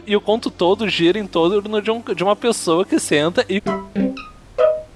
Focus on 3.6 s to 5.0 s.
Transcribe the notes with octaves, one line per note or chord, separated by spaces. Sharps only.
G3 E5 B5
G3 C4
D#6
B4 D5 D#5